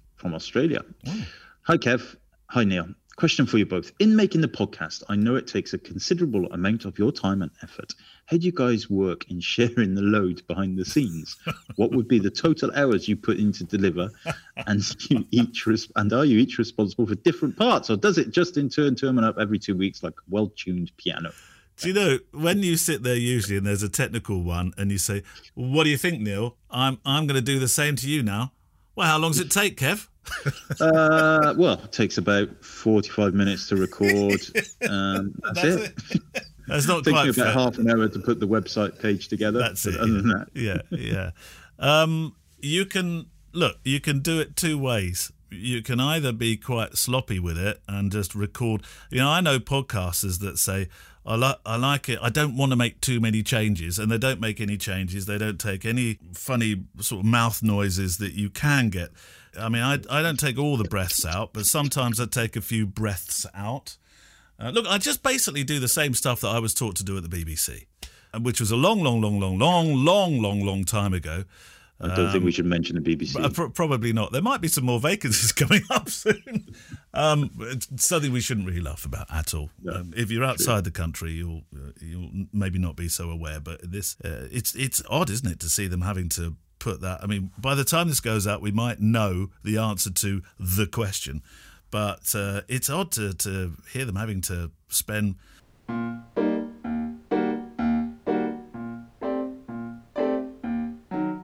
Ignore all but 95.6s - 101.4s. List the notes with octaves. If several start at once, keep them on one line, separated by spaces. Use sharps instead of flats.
A#2
G3 A#3 D#4
D#2
D#3 G3 A#3 F#4
D#2
D#3 G3 A#3 F#4
A#2
A3 C4 G4 D5
A#2
A3 C4 G4 D5
D#2
D#3 F#3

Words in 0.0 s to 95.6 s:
from Australia. Hi, Kev. Hi, Neale. Question for you both. In making the podcast, I know it takes a considerable amount of your time and effort. How do you guys work in sharing the load behind the scenes? what would be the total hours you put in to deliver? And you each res- and are you each responsible for different parts, or does it just in turn turn up every two weeks like well-tuned piano? Do you know when you sit there usually and there's a technical one and you say, "What do you think, Neale? I'm I'm going to do the same to you now." Well, how long does it take, Kev? Uh, well, it takes about 45 minutes to record. Um, that's, it. That's not takes quite me fair. about half an hour to put the website page together. That's it. Other than that, yeah, yeah. Um, you can look. You can do it two ways. You can either be quite sloppy with it and just record. You know, I know podcasters that say, "I like, I like it. I don't want to make too many changes," and they don't make any changes. They don't take any funny sort of mouth noises that you can get. I mean, I, I don't take all the breaths out, but sometimes I take a few breaths out. Uh, look, I just basically do the same stuff that I was taught to do at the BBC, uh, which was a long, long, long, long, long, long, long, long time ago. I don't think we should mention the BBC. Uh, probably not. There might be some more vacancies coming up soon. Um, it's something we shouldn't really laugh about at all. Um, if you're outside the country, you'll uh, you'll maybe not be so aware. But this, uh, it's it's odd, isn't it, to see them having to put that. I mean, by the time this goes out, we might know the answer to the question. But uh, it's odd to, to hear them having to spend